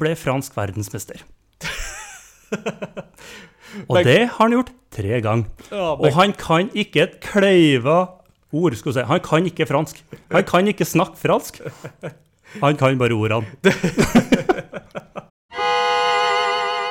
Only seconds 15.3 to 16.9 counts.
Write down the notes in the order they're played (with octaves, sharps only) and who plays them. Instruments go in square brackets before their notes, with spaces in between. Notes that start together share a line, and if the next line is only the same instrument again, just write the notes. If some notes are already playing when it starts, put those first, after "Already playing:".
[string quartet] G#4 B4 F5 A#5 C6 F#6